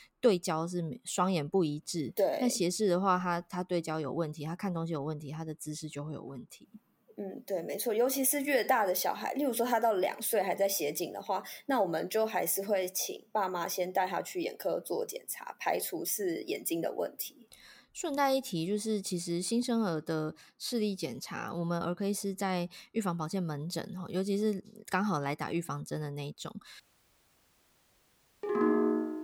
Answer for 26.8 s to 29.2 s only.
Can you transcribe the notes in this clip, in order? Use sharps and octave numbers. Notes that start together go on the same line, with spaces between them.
G#4
F#4
A#3
D#4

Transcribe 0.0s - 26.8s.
对焦是双眼不一致，对。那斜视的话，他他对焦有问题，他看东西有问题，他的姿势就会有问题。嗯，对，没错，尤其是越大的小孩，例如说他到两岁还在斜颈的话，那我们就还是会请爸妈先带他去眼科做检查，排除是眼睛的问题。顺带一提，就是其实新生儿的视力检查，我们儿科医师在预防保健门诊哈，尤其是刚好来打预防针的那一种。